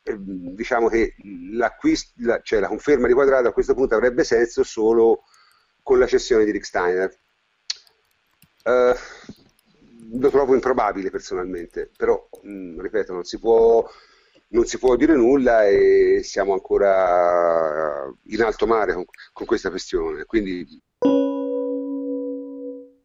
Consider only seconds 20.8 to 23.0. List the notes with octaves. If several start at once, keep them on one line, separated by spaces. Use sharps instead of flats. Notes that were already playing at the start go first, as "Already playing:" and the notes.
C#4 B4